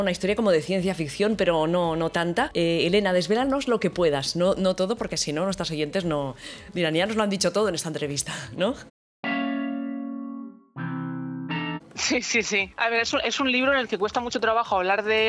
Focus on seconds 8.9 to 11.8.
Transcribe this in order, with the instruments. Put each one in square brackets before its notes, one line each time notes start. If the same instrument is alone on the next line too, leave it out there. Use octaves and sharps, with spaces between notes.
[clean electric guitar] G3 A#3 C#4 C#5 E5 F5
C3 E3 C4
E2 D4 D#4 A4 A5 A#5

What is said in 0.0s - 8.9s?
una historia como de ciencia ficción, pero no, no tanta. Eh, Elena, desvélanos lo que puedas, no, no todo, porque si no nuestros oyentes no dirán, ya nos lo han dicho todo en esta entrevista, ¿no?